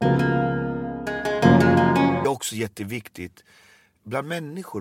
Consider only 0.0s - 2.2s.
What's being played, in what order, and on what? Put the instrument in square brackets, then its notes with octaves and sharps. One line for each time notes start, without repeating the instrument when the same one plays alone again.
[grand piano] C#2 C#3 F3 B3 [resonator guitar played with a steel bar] A#3
[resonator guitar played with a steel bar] A#3
G#3
G#3
[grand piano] F#1 F#2 F3 [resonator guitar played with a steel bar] A#3
[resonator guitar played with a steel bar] G#3
A#3
C#4